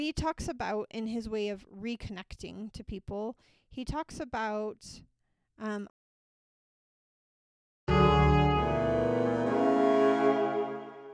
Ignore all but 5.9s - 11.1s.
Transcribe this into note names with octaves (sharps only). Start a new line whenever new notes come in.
C#2 D3 F#3 F#4 G#4
A#2 E3 A3 B3
C#3 A3 E4 G#4 F5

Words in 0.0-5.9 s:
he talks about, in his way of reconnecting to people, he talks about um,